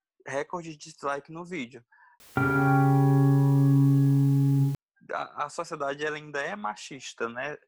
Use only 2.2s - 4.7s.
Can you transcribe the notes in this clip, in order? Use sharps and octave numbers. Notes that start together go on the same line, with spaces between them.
C#3 G4 G5 F6